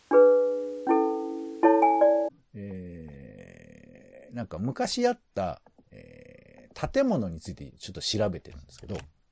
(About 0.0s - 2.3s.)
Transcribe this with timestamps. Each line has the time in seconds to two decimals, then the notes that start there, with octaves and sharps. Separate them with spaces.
0.11 D4 G#4 B4
0.87 C#4 E4 A4
1.63 E4 A4 C#5 A5
1.82 G#5
2.01 D5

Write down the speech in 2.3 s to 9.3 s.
えー、なんか昔あった、えー、建物についてちょっと調べてるんですけど、